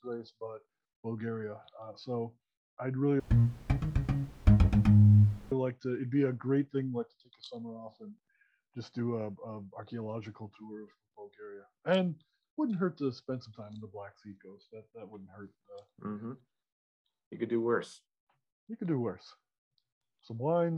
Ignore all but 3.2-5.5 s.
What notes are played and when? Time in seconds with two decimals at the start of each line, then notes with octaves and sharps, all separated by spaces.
3.31 A#2
3.70 C#3
3.82 D#3
3.95 C#3
4.09 C#3
4.47 G#2
4.60 F2
4.73 G#2
4.85 G#2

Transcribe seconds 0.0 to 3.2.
Thrace, but Bulgaria. Uh, so I'd really